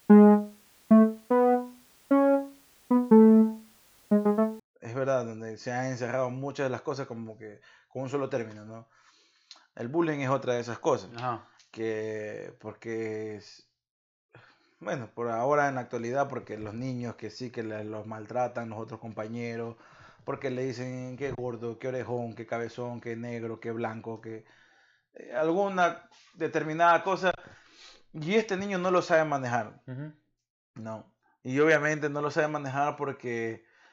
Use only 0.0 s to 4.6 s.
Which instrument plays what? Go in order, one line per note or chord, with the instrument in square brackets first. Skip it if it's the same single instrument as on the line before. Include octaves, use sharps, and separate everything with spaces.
[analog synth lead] G#3
A3
B3
C#4
B3
A3
G#3
G#3
A3